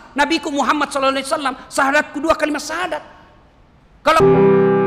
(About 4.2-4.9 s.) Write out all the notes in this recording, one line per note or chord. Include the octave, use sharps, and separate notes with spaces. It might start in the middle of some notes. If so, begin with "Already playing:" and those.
Already playing: C3 E3
G3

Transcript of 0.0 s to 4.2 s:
Nabiku Muhammad SAW, sahadatku dua kalimat sahadat. Kalau